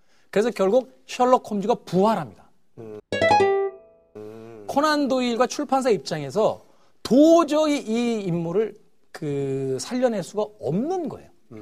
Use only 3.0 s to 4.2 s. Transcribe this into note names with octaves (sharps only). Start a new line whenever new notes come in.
C#5
E5
G#5
G4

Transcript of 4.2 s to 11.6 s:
코난 도일과 출판사 입장에서 도저히 이 인물을 그 살려낼 수가 없는 거예요.